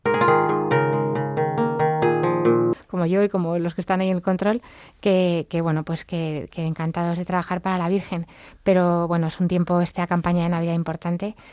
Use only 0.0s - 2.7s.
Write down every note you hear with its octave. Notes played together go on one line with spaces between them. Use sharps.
G#2 A#4
G#4
F4
D#3 G#4
G#2
C#3 A#4
G#3
C#3
D#3
A#3
D#3
A#2 G#4
F3
A#2